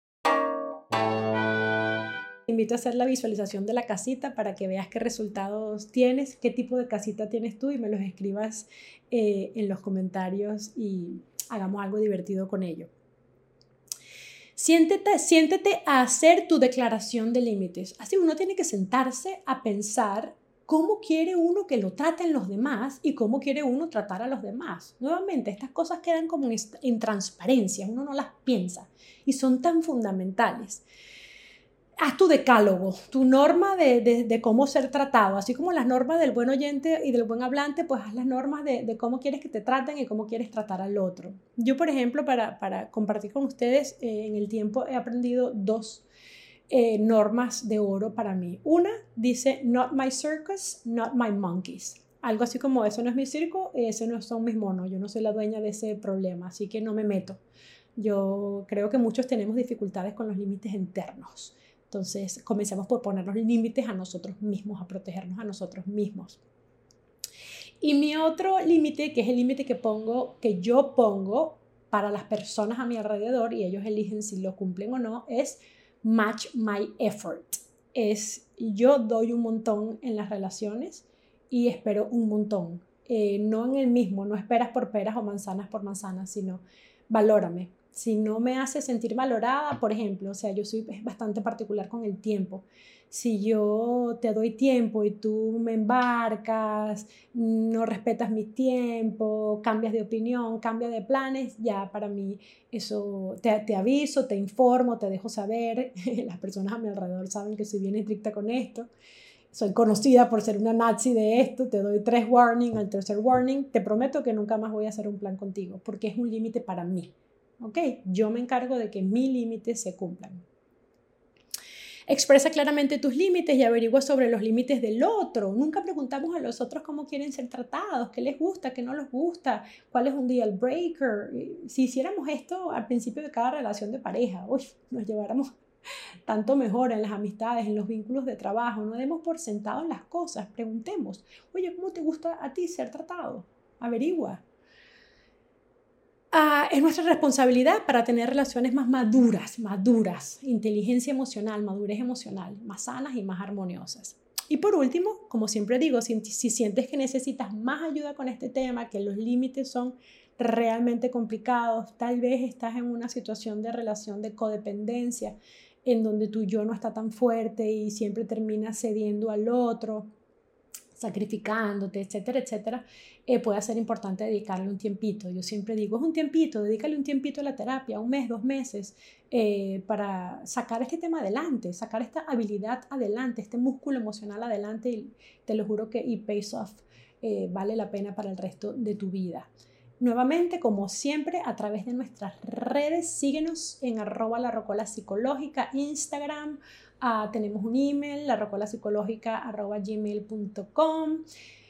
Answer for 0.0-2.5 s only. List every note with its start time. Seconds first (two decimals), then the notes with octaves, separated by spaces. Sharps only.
0.25 D#3 A#3 C#4
0.92 A2 G3 A3 A4 C#5
1.33 B4 G5